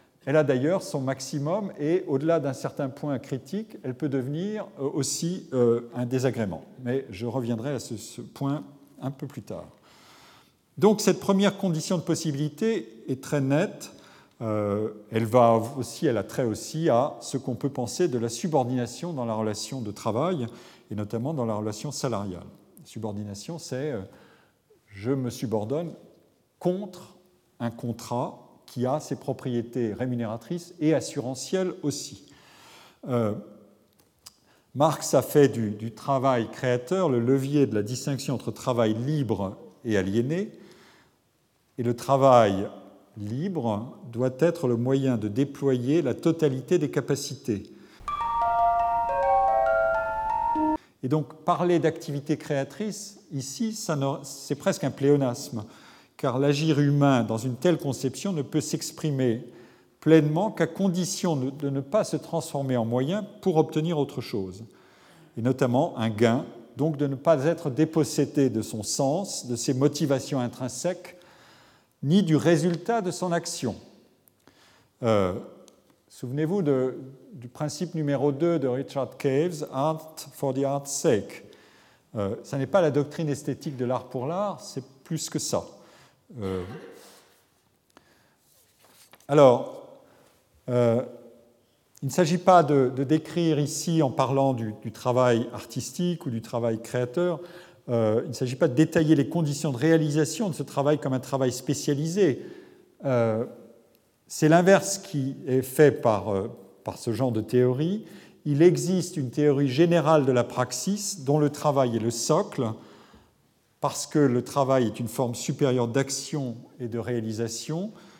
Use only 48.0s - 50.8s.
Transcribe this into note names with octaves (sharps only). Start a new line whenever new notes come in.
D6
A#5
F5
F5
A#5
C#5
G5
E5
F6
A5
A#5
D#4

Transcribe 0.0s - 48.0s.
elle a d'ailleurs son maximum et au-delà d'un certain point critique, elle peut devenir euh, aussi euh, un désagrément. Mais je reviendrai à ce, point un peu plus tard. Donc cette première condition de possibilité est très nette. Euh, elle va aussi, elle a trait aussi à ce qu'on peut penser de la subordination dans la relation de travail et notamment dans la relation salariale. subordination, c'est je me subordonne contre un contrat qui a ses propriétés rémunératrices et assurantielles aussi. Euh, Marx a fait du, du, travail créateur le levier de la distinction entre travail libre et aliéné, et le travail libre doit être le moyen de déployer la totalité des capacités.